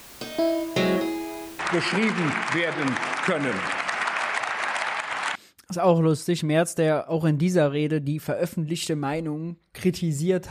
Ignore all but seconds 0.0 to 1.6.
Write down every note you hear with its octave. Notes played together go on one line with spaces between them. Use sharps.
D#4
E4
F#3 G#3 C4
G#4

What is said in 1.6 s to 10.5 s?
beschrieben werden können. Ist auch lustig. Merz, der auch in dieser Rede die veröffentlichte Meinung kritisiert